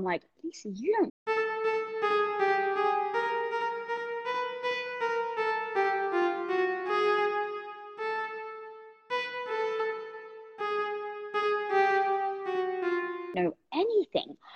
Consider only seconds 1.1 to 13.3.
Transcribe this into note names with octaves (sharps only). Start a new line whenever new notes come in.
A4
A4
G#4
G4
G#4
A#4
A#4
A#4
B4
B4
A#4
A4
G4
F4
F#4
G#4
A4
B4
A4
G#4
G#4
G4
F#4
F4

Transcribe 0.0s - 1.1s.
like, Lisa, you don't